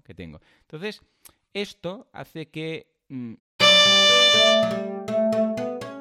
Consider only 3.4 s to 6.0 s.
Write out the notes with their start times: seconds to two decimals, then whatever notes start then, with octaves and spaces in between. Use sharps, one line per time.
3.60 F#3 D5
3.85 G3
4.09 B3
4.34 A3
4.63 F#3
4.71 G3
5.08 A3
5.32 A3
5.57 B3
5.81 C#4